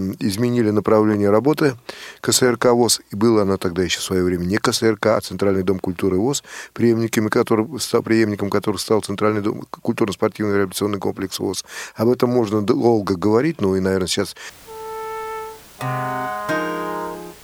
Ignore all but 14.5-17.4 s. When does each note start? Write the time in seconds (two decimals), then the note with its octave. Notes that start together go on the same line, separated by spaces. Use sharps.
14.68 A4
15.81 C3 G#3 F#5
16.49 F3 D#4 G#4 A#4